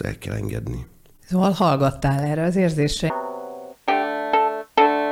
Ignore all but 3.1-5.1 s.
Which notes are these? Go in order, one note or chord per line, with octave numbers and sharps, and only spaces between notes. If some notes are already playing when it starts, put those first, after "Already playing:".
Already playing: C3 F#3 B3
D3 A3 G4
A4
D3 A3 A4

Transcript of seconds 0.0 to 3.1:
el kell engedni. Szóval hallgattál erre az érzésre,